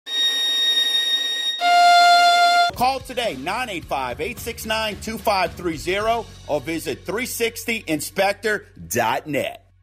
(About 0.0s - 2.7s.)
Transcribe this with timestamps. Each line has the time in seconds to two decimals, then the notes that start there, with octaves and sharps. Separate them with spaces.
0.11 A#6
1.61 F5